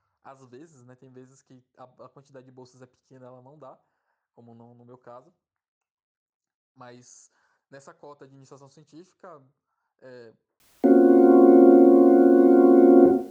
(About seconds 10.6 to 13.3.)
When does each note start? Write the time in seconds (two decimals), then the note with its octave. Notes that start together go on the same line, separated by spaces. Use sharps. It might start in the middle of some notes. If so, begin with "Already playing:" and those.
10.84 A#3 C4 C#4 F4 F#4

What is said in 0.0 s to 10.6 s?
Às vezes, né, tem vezes que a, a quantidade de bolsas é pequena, ela não dá, como no, no meu caso. Mas nessa cota de iniciação científica, é,